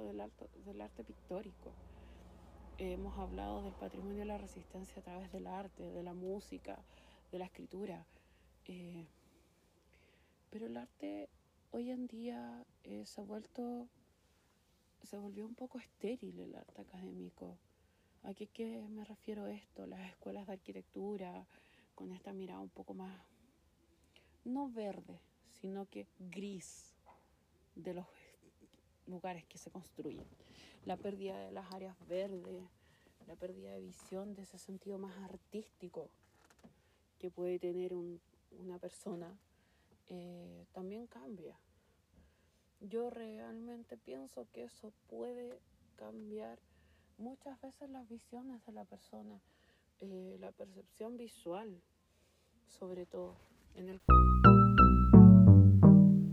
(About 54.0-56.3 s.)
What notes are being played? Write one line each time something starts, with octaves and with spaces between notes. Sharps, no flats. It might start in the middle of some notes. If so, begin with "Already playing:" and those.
B1 D#6
A#2 G3 E6
B1 E6
A2 F#3 A3
G2
D#3 G3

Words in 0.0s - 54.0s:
del arte, del arte pictórico hemos hablado del patrimonio de la resistencia a través del arte, de la música, de la escritura. Eh, pero el arte hoy en día eh, se ha vuelto, se volvió un poco estéril el arte académico. ¿A qué, qué me refiero esto? Las escuelas de arquitectura, con esta mirada un poco más, no verde, sino que gris de los lugares que se construyen. La pérdida de las áreas verdes, la pérdida de visión de ese sentido más artístico que puede tener una persona, eh, también cambia. Yo realmente pienso que eso puede cambiar muchas veces las visiones de la persona, eh, la percepción visual, sobre todo. En el